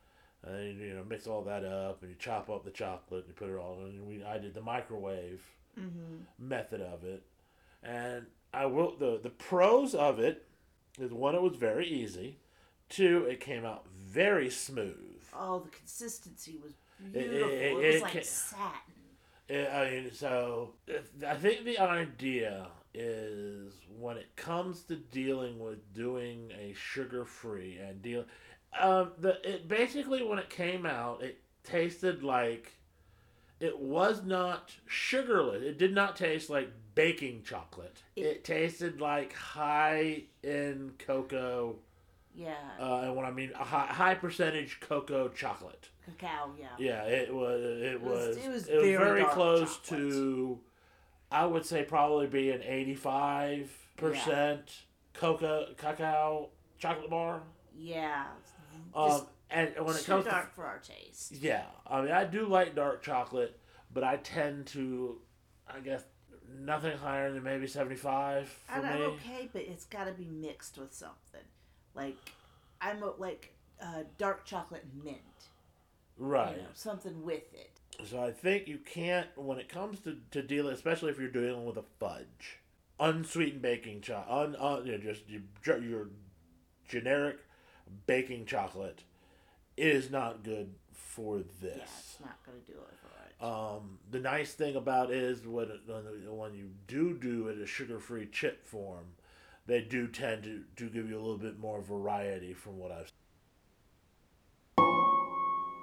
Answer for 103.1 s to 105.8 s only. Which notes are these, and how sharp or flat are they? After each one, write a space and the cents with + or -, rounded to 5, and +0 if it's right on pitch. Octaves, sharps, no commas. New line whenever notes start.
C#6 -15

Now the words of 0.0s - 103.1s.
And then you know mix all that up, and you chop up the chocolate, and you put it all. And we I did the microwave hmm method of it, and I will the the pros of it is one it was very easy, two it came out very smooth. Oh, the consistency was it- beautiful. It, it- was it like ca- satin. It- I mean, so I think the idea is when it comes to dealing with doing a sugar free and deal, um, the it basically when it came out, it tasted like it was not sugarless. It did not taste like baking chocolate. It, It- tasted like high end cocoa, Yeah. uh, and what I mean, a high, high percentage cocoa chocolate. Cacao. Yeah. Yeah, it was. It was- It was. it was it was very very close chocolate. to. I would say probably be an eighty-five percent cocoa cacao chocolate bar. Yeah. Um, and when it too comes dark to for our taste. yeah, I mean I do like dark chocolate, but I tend to, I guess, nothing higher than maybe seventy-five for And me. I'm okay, but it's got to be mixed with something. Like, I'm a, like uh, dark chocolate and mint. Right. You know, something with it. So I think you can't when it comes to to dealing, especially if you're dealing with a fudge, unsweetened baking chocolate, un, un, you know, just your, your generic baking chocolate is not good for this. Yeah, it's not going to do it for it. Um, the nice thing about it is when it- when you do do it a sugar free chip form, they do tend to to give you a little bit more variety from what I've